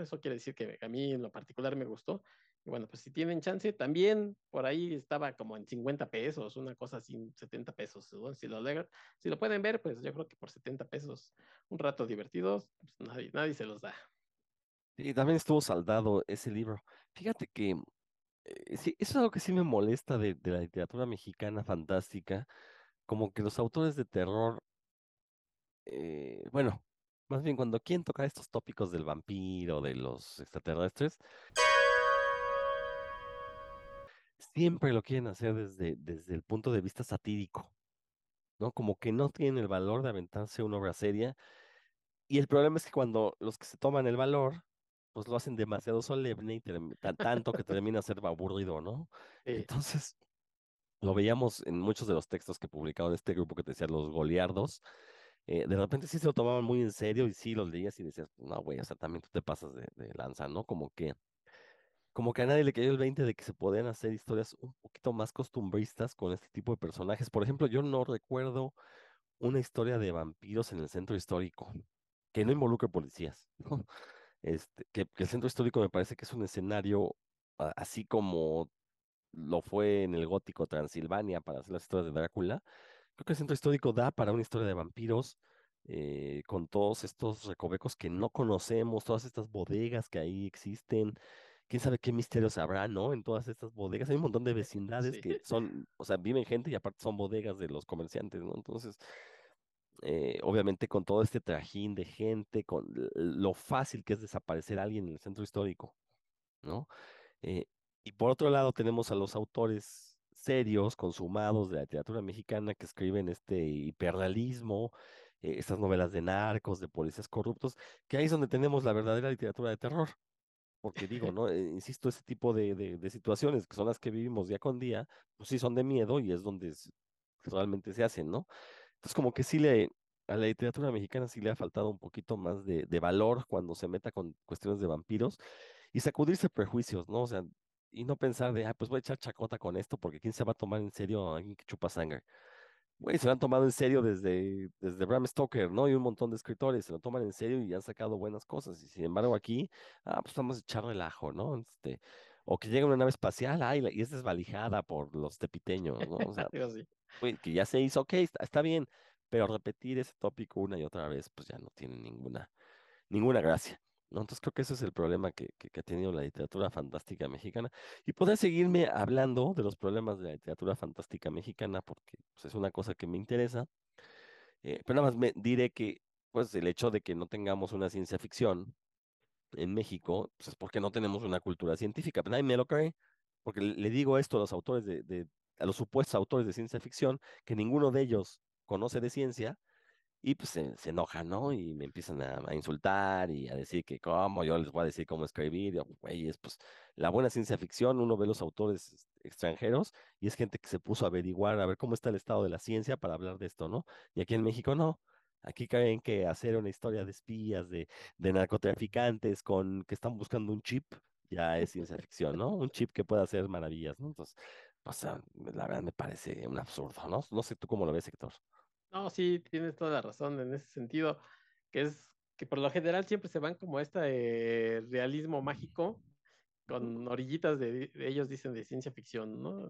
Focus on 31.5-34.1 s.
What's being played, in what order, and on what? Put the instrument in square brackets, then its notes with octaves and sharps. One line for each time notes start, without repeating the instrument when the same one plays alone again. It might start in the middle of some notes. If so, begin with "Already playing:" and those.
[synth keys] B4 C#5 D#5 G6 G#6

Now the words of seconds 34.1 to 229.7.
siempre lo quieren hacer desde, desde el punto de vista satírico, ¿no? Como que no tienen el valor de aventarse una obra seria. Y el problema es que cuando los que se toman el valor, pues lo hacen demasiado solemne y tanto que termina ser aburrido, ¿no? Eh, Entonces, lo veíamos en muchos de los textos que publicaron este grupo que te decía los goliardos. Eh, de repente sí se lo tomaban muy en serio y sí los leías y decías, no, güey, o sea, también tú te pasas de, lanza, ¿no? Como que como que a nadie le cayó el 20 de que se podían hacer historias un poquito más costumbristas con este tipo de personajes. Por ejemplo, yo no recuerdo una historia de vampiros en el centro histórico que no involucre policías, ¿no? Este, que, el centro histórico me parece que es un escenario así como lo fue en el gótico Transilvania para hacer las historias de Drácula. Creo que el centro histórico da para una historia de vampiros. eh, con todos estos recovecos que no conocemos, todas estas bodegas que ahí existen, quién sabe qué misterios habrá, ¿no? En todas estas bodegas. Hay un montón de vecindades sí, que son, o sea, viven gente y aparte son bodegas de los comerciantes, ¿no? Entonces, eh, obviamente con todo este trajín de gente, con lo fácil que es desaparecer a alguien en el centro histórico, ¿no? Eh, y por otro lado tenemos a los autores serios, consumados de la literatura mexicana que escriben este hiperrealismo, eh, estas novelas de narcos, de policías corruptos, que ahí es donde tenemos la verdadera literatura de terror porque digo, ¿no? Eh, insisto, ese tipo de, de, situaciones que son las que vivimos día con día, pues sí son de miedo y es donde realmente se hacen, ¿no? Entonces, como que sí le, a la literatura mexicana sí le ha faltado un poquito más de, de valor cuando se meta con cuestiones de vampiros y sacudirse prejuicios, ¿no? O sea, y no pensar de, ah, pues voy a echar chacota con esto porque quién se va a tomar en serio a alguien que chupa sangre. Güey, se lo han tomado en serio desde, desde Bram Stoker, ¿no? Y un montón de escritores se lo toman en serio y han sacado buenas cosas. Y sin embargo, aquí, ah, pues vamos a echar relajo, ¿no? Este, o que llega una nave espacial, ay, la- y es desvalijada por los tepiteños, ¿no? O sea, güey, que ya se hizo, ok, está, está bien, pero repetir ese tópico una y otra vez, pues ya no tiene ninguna, ninguna gracia. Entonces creo que ese es el problema que, que, ha tenido la literatura fantástica mexicana. Y podría seguirme hablando de los problemas de la literatura fantástica mexicana, porque pues, es una cosa que me interesa, eh, pero nada más me diré que pues el hecho de que no tengamos una ciencia ficción en México, pues es porque no tenemos una cultura científica, pero nadie me lo cree, porque le digo esto a los autores de, de, a los supuestos autores de ciencia ficción, que ninguno de ellos conoce de ciencia, y pues se, se enojan, ¿no? Y me empiezan a, insultar y a decir que cómo, yo les voy a decir cómo escribir, y, güeyes, pues la buena ciencia ficción, uno ve los autores extranjeros y es gente que se puso a averiguar, a ver cómo está el estado de la ciencia para hablar de esto, ¿no? Y aquí en México no. Aquí creen que hacer una historia de espías, de, de narcotraficantes con que están buscando un chip, ya es ciencia ficción, ¿no? Un chip que pueda hacer maravillas, ¿no? Entonces, o sea, la verdad me parece un absurdo, ¿no? No sé tú cómo lo ves, Héctor. No, sí, tienes toda la razón en ese sentido, que es que por lo general siempre se van como este eh, realismo mágico con orillitas de, ellos dicen de ciencia ficción, ¿no?